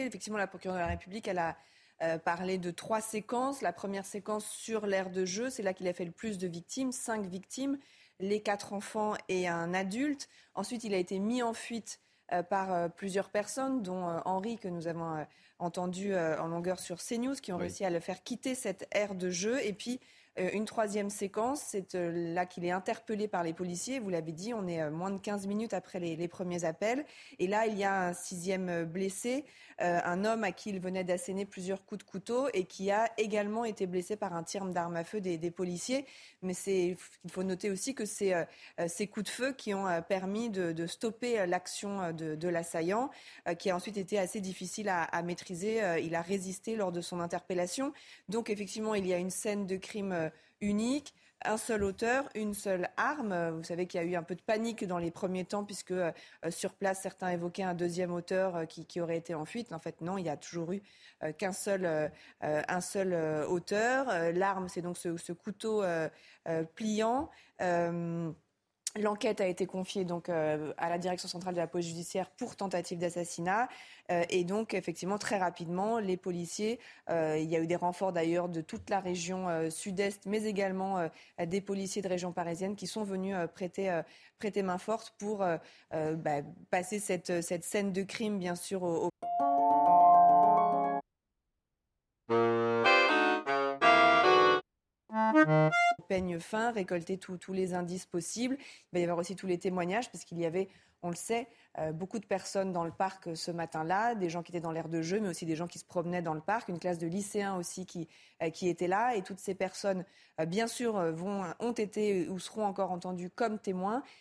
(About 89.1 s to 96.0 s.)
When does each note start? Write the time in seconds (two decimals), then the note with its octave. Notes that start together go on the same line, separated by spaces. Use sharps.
89.22 F5
89.40 C#4
89.58 A4
89.70 D3
89.86 F3
90.00 C6
90.14 G5
90.29 D3
90.43 G#3
90.57 C#6
90.72 C#4
90.84 G#5
92.30 A#2
92.84 C4 F4 G4 B4 C5 D5
93.09 A3 D4 D#4 F#4
93.45 C#3
93.81 F2 E3 A#3 E4 G4 F5
94.23 G#2 D3 E3 D4 F#4
95.10 A3
95.34 D#4
95.45 D#3
95.71 F5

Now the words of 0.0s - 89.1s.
Effectivement, la procureure de la République, elle a parlé de trois séquences. La première séquence sur l'aire de jeu, c'est là qu'il a fait le plus de victimes, cinq victimes, les quatre enfants et un adulte. Ensuite, il a été mis en fuite par plusieurs personnes, dont Henri, que nous avons entendu euh, en longueur sur CNews, qui ont réussi à le faire quitter cette aire de jeu. Et puis, euh, une troisième séquence, c'est euh, là qu'il est interpellé par les policiers. Vous l'avez dit, on est euh, moins de 15 minutes après les, premiers appels. Et là, il y a un sixième blessé, un homme à qui il venait d'asséner plusieurs coups de couteau et qui a également été blessé par un tir d'arme à feu des, policiers. Mais il faut noter aussi que c'est ces coups de feu qui ont permis de, stopper l'action de, l'assaillant, qui a ensuite été assez difficile à, à maîtriser. Il a résisté lors de son interpellation. Donc effectivement, il y a une scène de crime euh, unique un seul auteur, une seule arme. Vous savez qu'il y a eu un peu de panique dans les premiers temps puisque euh, sur place certains évoquaient un deuxième auteur euh, qui, aurait été en fuite. En fait, non, il y a toujours eu qu'un seul, un seul auteur. L'arme, c'est donc ce couteau pliant. L'enquête a été confiée donc euh, à la direction centrale de la police judiciaire pour tentative d'assassinat euh, et donc effectivement très rapidement les policiers, euh, il y a eu des renforts d'ailleurs de toute la région sud-est, mais également des policiers de région parisienne qui sont venus prêter prêter main forte pour bah, passer cette cette scène de crime bien sûr au, au